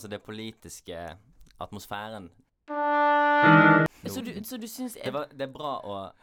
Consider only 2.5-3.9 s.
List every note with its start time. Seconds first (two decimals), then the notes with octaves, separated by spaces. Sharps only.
2.70 D4
3.43 D#3 E3 G#3